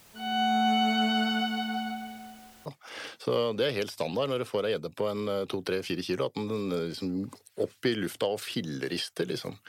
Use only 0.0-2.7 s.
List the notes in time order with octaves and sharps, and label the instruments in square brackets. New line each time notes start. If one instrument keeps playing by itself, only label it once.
[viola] A3 F#5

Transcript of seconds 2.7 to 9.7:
da. Så det er helt standard når du får ei gjedde på en eh, to, tre, fire kilo, at den liksom opp i lufta og fillerister, liksom.